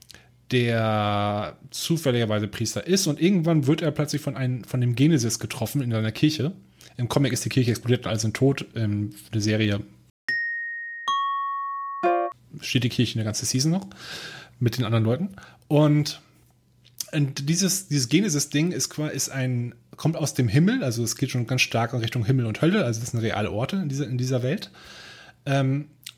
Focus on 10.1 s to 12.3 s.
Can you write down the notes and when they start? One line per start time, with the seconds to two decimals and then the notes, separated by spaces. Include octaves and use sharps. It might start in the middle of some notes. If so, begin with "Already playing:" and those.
10.29 A#6
11.08 C#6
12.03 F4 C5 D5